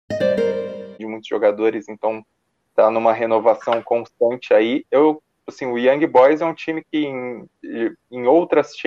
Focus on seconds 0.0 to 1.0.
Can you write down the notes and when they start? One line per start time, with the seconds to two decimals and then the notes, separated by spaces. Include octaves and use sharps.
0.10 D#5
0.20 G3 C5 D5
0.37 A#4 C5